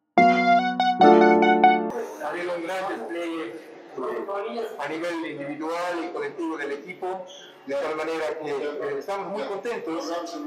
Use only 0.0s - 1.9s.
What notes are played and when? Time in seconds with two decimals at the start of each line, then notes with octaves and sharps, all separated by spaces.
0.17 F#3 B3 F#4 F5
0.59 F#5
0.80 F#5
0.99 F#3 A3 D4 F4 A4 F#5
1.21 F#5
1.42 F#5
1.64 F#5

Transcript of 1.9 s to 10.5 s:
ha habido un gran despliegue eh, a nivel individual y colectivo del equipo, de tal manera que eh, estamos muy contentos.